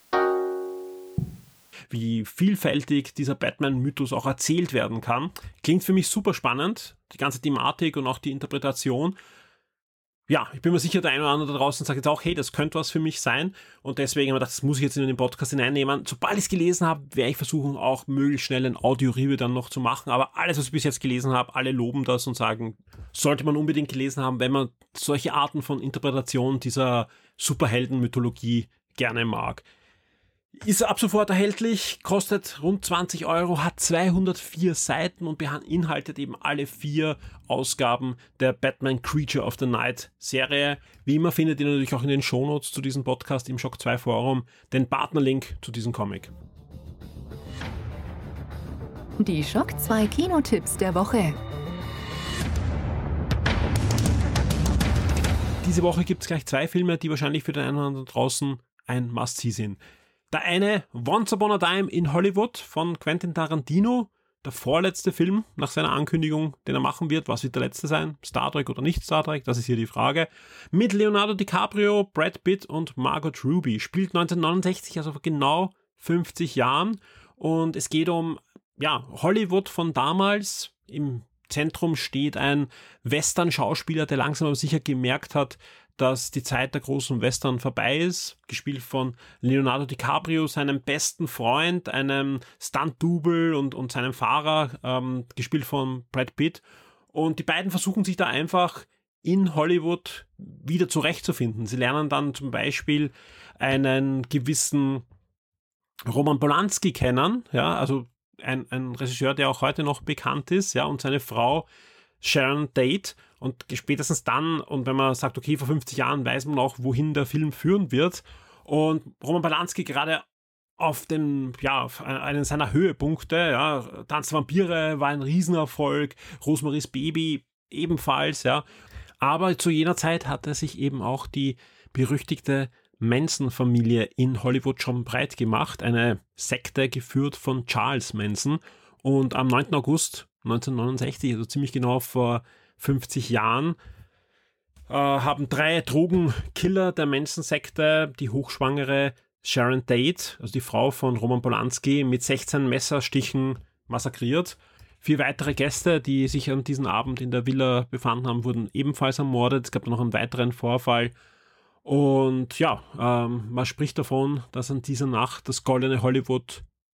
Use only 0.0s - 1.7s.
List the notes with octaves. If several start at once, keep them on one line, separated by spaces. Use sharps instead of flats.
C#4 F#4 A#4 D#5 F#5 G5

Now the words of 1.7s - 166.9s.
wie vielfältig dieser Batman-Mythos auch erzählt werden kann. Klingt für mich super spannend, die ganze Thematik und auch die Interpretation ja, ich bin mir sicher, der eine oder andere da draußen sagt jetzt auch, hey, das könnte was für mich sein. Und deswegen habe ich gedacht, das muss ich jetzt in den Podcast hineinnehmen. Sobald ich es gelesen habe, werde ich versuchen, auch möglichst schnell ein Audio-Review dann noch zu machen. Aber alles, was ich bis jetzt gelesen habe, alle loben das und sagen, sollte man unbedingt gelesen haben, wenn man solche Arten von Interpretation dieser Superhelden-Mythologie gerne mag. Ist ab sofort erhältlich, kostet rund 20 Euro, hat 204 Seiten und beinhaltet eben alle vier Ausgaben der Batman Creature of the Night Serie. Wie immer findet ihr natürlich auch in den Shownotes zu diesem Podcast im Shock 2 Forum den Partnerlink zu diesem Comic. Die Shock 2 Kinotipps der Woche. Diese Woche gibt es gleich zwei Filme, die wahrscheinlich für den einen oder anderen draußen ein Must-See sind. Der eine Once Upon a Time in Hollywood von Quentin Tarantino, der vorletzte Film nach seiner Ankündigung, den er machen wird. Was wird der letzte sein? Star Trek oder nicht Star Trek? Das ist hier die Frage. Mit Leonardo DiCaprio, Brad Pitt und Margot Ruby. Spielt 1969, also vor genau 50 Jahren. Und es geht um, ja, Hollywood von damals. Im Zentrum steht ein Western-Schauspieler, der langsam aber sicher gemerkt hat, dass die Zeit der großen Western vorbei ist, gespielt von Leonardo DiCaprio, seinem besten Freund, einem Stunt-Double und, und seinem Fahrer, ähm, gespielt von Brad Pitt. Und die beiden versuchen sich da einfach in Hollywood wieder zurechtzufinden. Sie lernen dann zum Beispiel einen gewissen Roman Polanski kennen, ja, also ein, ein Regisseur, der auch heute noch bekannt ist, ja, und seine Frau Sharon Tate und spätestens dann, und wenn man sagt, okay, vor 50 Jahren weiß man auch, wohin der Film führen wird. Und Roman Polanski gerade auf dem, ja, auf einen seiner Höhepunkte, ja, Tanz Vampire war ein Riesenerfolg, Rosemaries Baby ebenfalls, ja. Aber zu jener Zeit hat er sich eben auch die berüchtigte Manson-Familie in Hollywood schon breit gemacht, eine Sekte geführt von Charles Manson. Und am 9. August 1969, also ziemlich genau vor 50 Jahren, äh, haben drei Drogenkiller der Menschensekte die hochschwangere Sharon Tate, also die Frau von Roman Polanski, mit 16 Messerstichen massakriert. Vier weitere Gäste, die sich an diesem Abend in der Villa befanden haben, wurden ebenfalls ermordet. Es gab noch einen weiteren Vorfall. Und ja, ähm, man spricht davon, dass an dieser Nacht das goldene Hollywood